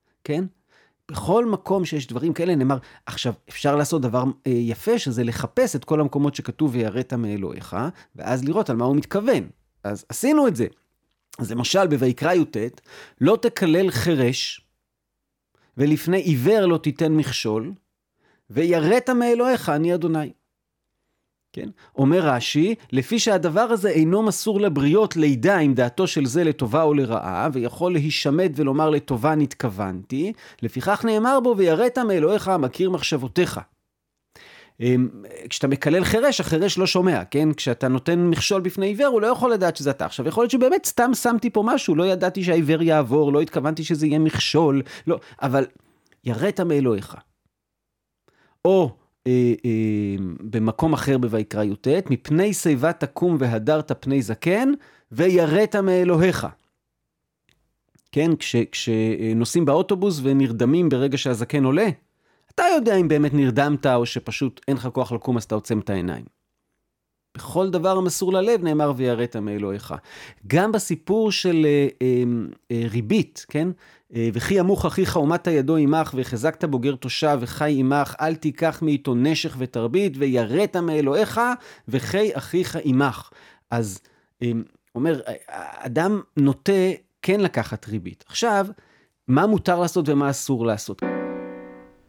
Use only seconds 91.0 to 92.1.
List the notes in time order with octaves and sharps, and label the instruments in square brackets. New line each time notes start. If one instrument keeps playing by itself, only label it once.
[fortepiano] F#3 B3 C4 D4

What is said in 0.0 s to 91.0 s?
כן? בכל מקום שיש דברים כאלה נאמר, עכשיו, אפשר לעשות דבר אה, יפה, שזה לחפש את כל המקומות שכתוב ויראת מאלוהיך, ואז לראות על מה הוא מתכוון. אז עשינו את זה. אז למשל, בויקרא י"ט, לא תקלל חירש, ולפני עיוור לא תיתן מכשול, ויראת מאלוהיך, אני אדוני. כן? אומר רש"י, לפי שהדבר הזה אינו מסור לבריות לידע עם דעתו של זה לטובה או לרעה, ויכול להישמט ולומר לטובה נתכוונתי, לפיכך נאמר בו, ויראת מאלוהיך המכיר מחשבותיך. אמ, כשאתה מקלל חירש, החירש לא שומע, כן? כשאתה נותן מכשול בפני עיוור, הוא לא יכול לדעת שזה אתה. עכשיו, יכול להיות שבאמת סתם שמתי פה משהו, לא ידעתי שהעיוור יעבור, לא התכוונתי שזה יהיה מכשול, לא, אבל יראת מאלוהיך. או במקום אחר בויקרא י"ט, מפני שיבה תקום והדרת פני זקן, ויראת מאלוהיך. כן, כש, כשנוסעים באוטובוס ונרדמים ברגע שהזקן עולה, אתה יודע אם באמת נרדמת או שפשוט אין לך כוח לקום אז אתה עוצם את העיניים. בכל דבר המסור ללב נאמר ויראת מאלוהיך. גם בסיפור של אה, אה, אה, ריבית, כן? אה, וכי ימוך אחיך ומת ידו עמך, וחזקת בוגר תושב וחי עמך, אל תיקח מאיתו נשך ותרבית, ויראת מאלוהיך, וחי אחיך עמך. אז אה, אומר, אדם נוטה כן לקחת ריבית. עכשיו, מה מותר לעשות ומה אסור לעשות?